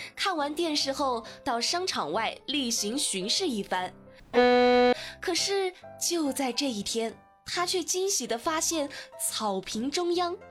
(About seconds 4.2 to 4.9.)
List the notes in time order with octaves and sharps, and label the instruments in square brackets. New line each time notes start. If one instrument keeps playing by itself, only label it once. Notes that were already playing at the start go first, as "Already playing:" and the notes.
[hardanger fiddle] B3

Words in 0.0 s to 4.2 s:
看完电视后到商场外例行巡视一番。